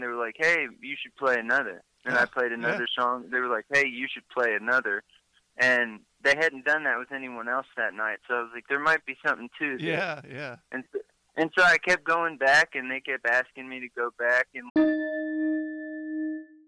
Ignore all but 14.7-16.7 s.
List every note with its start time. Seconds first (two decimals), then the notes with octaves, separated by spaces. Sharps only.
14.76 D#4 A6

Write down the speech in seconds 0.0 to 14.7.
They were like, hey, you should play another. And I played another song. They were like, hey, you should play another. And they hadn't done that with anyone else that night. So I was like, there might be something to this. Yeah. Yeah. And and so I kept going back, and they kept asking me to go back, and